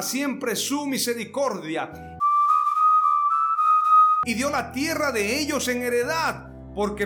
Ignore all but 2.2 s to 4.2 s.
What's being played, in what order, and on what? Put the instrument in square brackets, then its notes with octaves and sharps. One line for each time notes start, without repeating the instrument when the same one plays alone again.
[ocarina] D6
D#6
D6
D#6
D6
E6
D#6
D#6